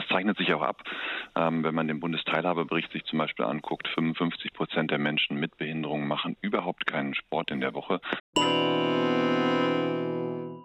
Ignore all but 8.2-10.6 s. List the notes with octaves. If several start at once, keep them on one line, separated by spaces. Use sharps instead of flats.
B2 E3 B3 C4 D4 B5 F7 F#7